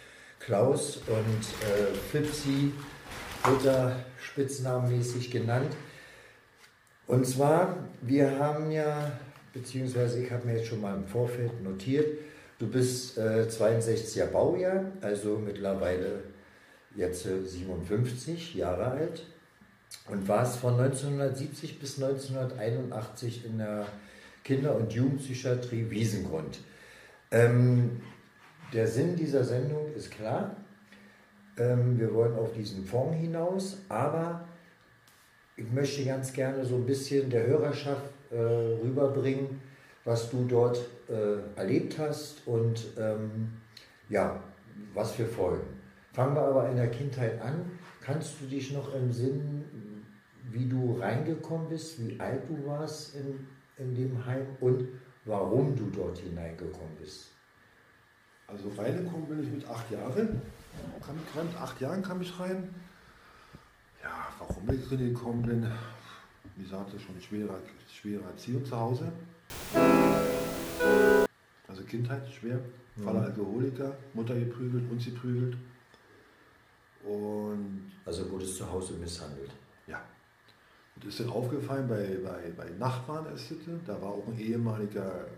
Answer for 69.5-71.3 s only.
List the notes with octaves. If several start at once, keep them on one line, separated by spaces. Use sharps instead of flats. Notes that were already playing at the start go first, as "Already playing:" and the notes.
C3 E3 G#3 C#4 E4
G3 C4 E4 G#4 B4